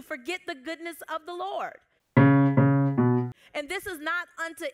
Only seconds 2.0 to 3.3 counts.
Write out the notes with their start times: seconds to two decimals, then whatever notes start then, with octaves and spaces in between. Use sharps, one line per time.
2.17 C#3
2.57 C#3
2.98 B2